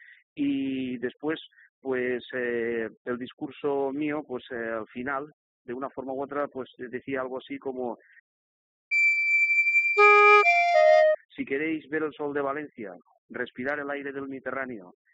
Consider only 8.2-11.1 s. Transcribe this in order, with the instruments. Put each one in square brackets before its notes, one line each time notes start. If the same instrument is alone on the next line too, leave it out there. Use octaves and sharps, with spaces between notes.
[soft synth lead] D7
[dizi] G#4
F5
[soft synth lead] D#5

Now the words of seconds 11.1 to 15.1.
si queréis ver el sol de Valencia, respirar el aire del Mediterráneo